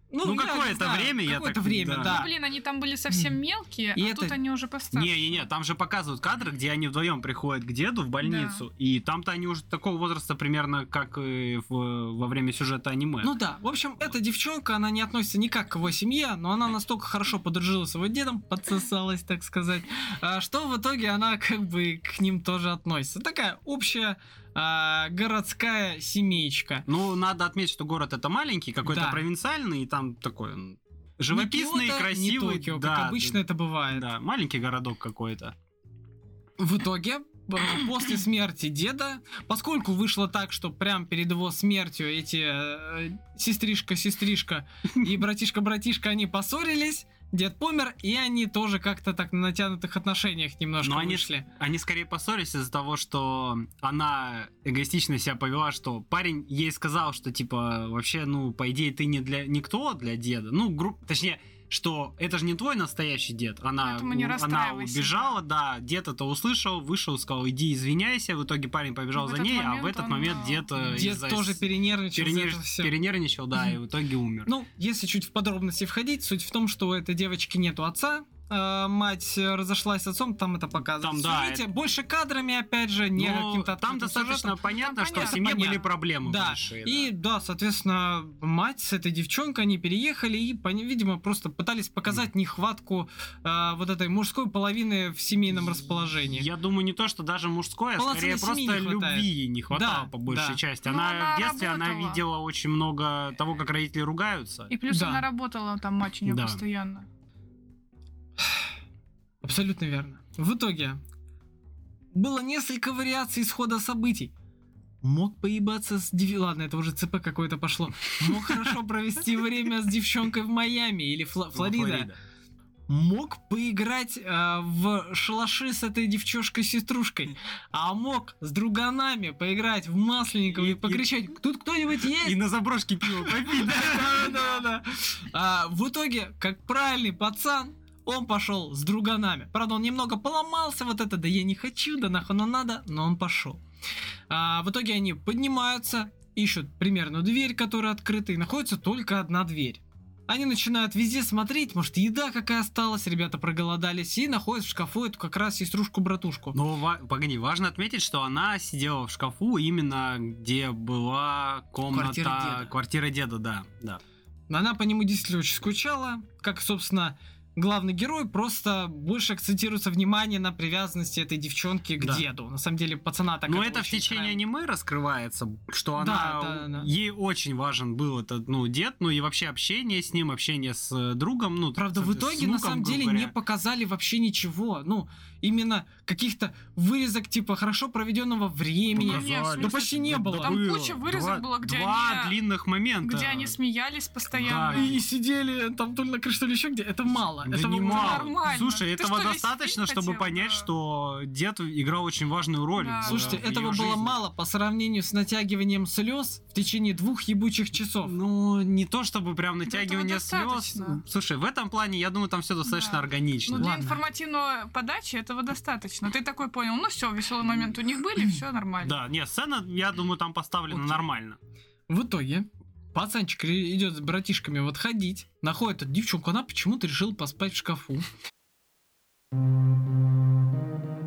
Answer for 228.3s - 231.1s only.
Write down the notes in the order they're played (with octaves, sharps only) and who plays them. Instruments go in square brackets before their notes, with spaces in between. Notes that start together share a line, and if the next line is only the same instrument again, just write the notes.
[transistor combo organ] C3
C3
D#3
D#3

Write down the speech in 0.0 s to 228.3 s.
Ну, я какое-то время, я Какое-то так- время, да. да. Ну, блин, они там были совсем мелкие, И а это- тут они уже постарше. Не-не-не, там же показывают кадры, где они вдвоем приходят к деду в больницу, и там-то они уже такого возраста примерно, как и в- во время сюжета аниме. Ну да, в общем, эта девчонка, она не относится никак к его семье, но она настолько хорошо подружилась с его дедом, подсосалась, так сказать, а, что в итоге она как бы к ним тоже относится. Такая общая а, городская семейка. Ну, надо отметить, что город это маленький, какой-то Да. провинциальный, и там такой живописный, Киото, красивый. ни Токио, да, как обычно это бывает. Да, маленький городок какой-то. В итоге, э, после смерти деда, поскольку вышло так, что прям перед его смертью эти э, сестришка-сестришка и братишка-братишка, они поссорились, дед помер, и они тоже как-то так на натянутых отношениях немножко Но они, вышли. они скорее поссорились из-за того, что она эгоистично себя повела, что парень ей сказал, что типа вообще, ну, по идее, ты не для никто для деда. Ну, гру... точнее, что это же не твой настоящий дед. Она, не она убежала, да, дед это услышал, вышел, сказал, иди извиняйся. В итоге парень побежал за ней, а в этот он, момент э, дед, э, Дед тоже перенервничал. из-за перенер- этого всё. перенервничал, да, и в итоге умер. Ну, если чуть в подробности входить, суть в том, что у этой девочки нету отца, э, мать разошлась с отцом, там это показывается. Там, в да, сюжете. Больше кадрами, опять же, не Но каким-то там достаточно сюжетом. понятно, Там что в понятно, семье были понятно. проблемы Да, большие. и да, соответственно, мать с этой девчонкой, они переехали и, видимо, просто пытались показать нехватку э, вот этой мужской половины в семейном расположении. Я думаю, не то, что даже мужской, а Полноценной скорее просто не любви не хватало Да, по большей да. части. Ну, Она, она в детстве она работала. видела очень много того, как родители ругаются. И плюс Да. она работала, там мать у нее Да. постоянно. Абсолютно верно. В итоге было несколько вариаций исхода событий. Мог поебаться с дев... Ладно, это уже ЦП какое-то пошло. Мог хорошо провести время с девчонкой в Майами или Ну, Флорида. Мог поиграть э, в шалаши с этой девчушкой-сеструшкой. А мог с друганами поиграть в Масленникова и, И- покричать «Тут кто-нибудь есть?» И на заброшке пиво попить. Да, да, да. А, В итоге, как правильный пацан, он пошел с друганами. Правда, он немного поломался, вот это, да я не хочу, да нахуй оно надо, но он пошел. А, в итоге они поднимаются, ищут примерную дверь, которая открыта, и находится только одна дверь. Они начинают везде смотреть, может, еда какая осталась, ребята проголодались, и находят в шкафу эту как раз сеструшку-братушку. Но, ва- погоди, важно отметить, что она сидела в шкафу именно где была комната... Квартира деда. Квартира деда, да. да. Она по нему действительно очень скучала, как, собственно, главный герой, просто больше акцентируется внимание на привязанности этой девчонки к Да. деду. На самом деле, пацана так Но это в очень течение нравится. аниме раскрывается, что Да, она да, да. ей очень важен был этот ну дед, ну и вообще общение с ним, общение с э, другом, ну Правда, с- в итоге, на внуком, самом грубо деле, говоря. не показали вообще ничего. Ну, именно каких-то вырезок, типа, хорошо проведенного времени. Ну, в Да почти не было. Там куча вырезок Два- было, где два они- длинных момента. Где они смеялись постоянно. Да, И сидели там то ли на крыше, то ли еще где. Это мало. Да это не было- мало. нормально. Слушай, Ты этого что, достаточно, чтобы хотел? понять, Да. что дед играл очень важную роль. Да. в- Слушайте, в этого было жизни. мало по сравнению с натягиванием слез в течение двух ебучих часов. Ну, не то чтобы прям натягивание слез. достаточно. Слушай, в этом плане, я думаю, там все достаточно Да. органично. Ну, для Ладно. информативной подачи этого достаточно. Ты такой понял, ну все, веселый момент у них были, все нормально. Да, нет, сцена, я думаю, там поставлена Окей. нормально. В итоге пацанчик идет с братишками вот ходить, находит эту девчонку, она почему-то решила поспать в шкафу.